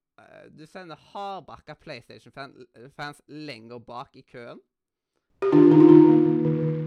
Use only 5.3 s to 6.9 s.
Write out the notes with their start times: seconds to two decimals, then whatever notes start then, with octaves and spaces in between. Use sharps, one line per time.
5.42 G4
5.52 D#3 D4 F4
5.71 D#3 D#4
5.80 F4
5.89 D#3 D#4
6.08 A#3
6.26 D#3
6.45 D#3
6.62 D#3